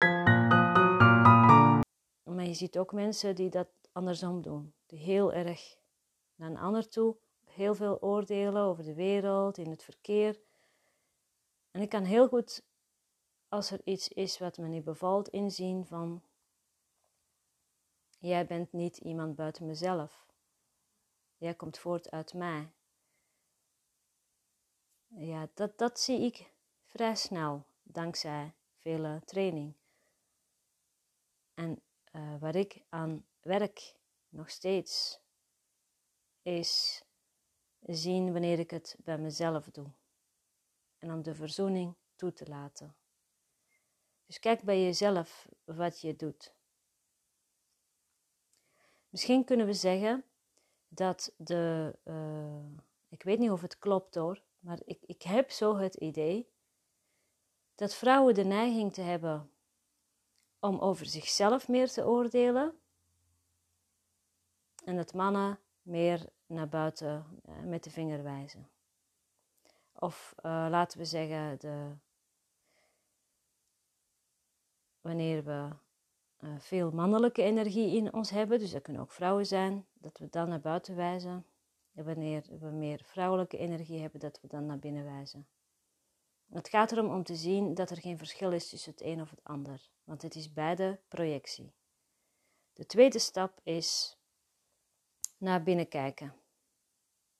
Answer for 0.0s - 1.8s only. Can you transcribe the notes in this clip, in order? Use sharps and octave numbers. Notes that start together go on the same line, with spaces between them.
F3 G#6 B6
A#2 F#6 A#6
F3 D#6 F#6
F#3 D#6 F#6
A#2 D6 F6
A#2 B5 D#6
B5
D3 A#5 D6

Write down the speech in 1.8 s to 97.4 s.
Maar je ziet ook mensen die dat andersom doen, die heel erg naar een ander toe heel veel oordelen over de wereld, in het verkeer. En ik kan heel goed als er iets is wat me niet bevalt, inzien van jij bent niet iemand buiten mezelf. Jij komt voort uit mij. Ja, dat, dat zie ik vrij snel, dankzij vele training. En uh, waar ik aan werk nog steeds, is zien wanneer ik het bij mezelf doe. En om de verzoening toe te laten. Dus kijk bij jezelf wat je doet. Misschien kunnen we zeggen dat de, uh, ik weet niet of het klopt hoor, maar ik, ik heb zo het idee dat vrouwen de neiging te hebben om over zichzelf meer te oordelen en dat mannen meer naar buiten uh, met de vinger wijzen. Of uh, laten we zeggen, de, wanneer we veel mannelijke energie in ons hebben, dus dat kunnen ook vrouwen zijn, dat we dan naar buiten wijzen. En wanneer we meer vrouwelijke energie hebben, dat we dan naar binnen wijzen. Het gaat erom om te zien dat er geen verschil is tussen het een of het ander, want het is beide projectie. De tweede stap is naar binnen kijken.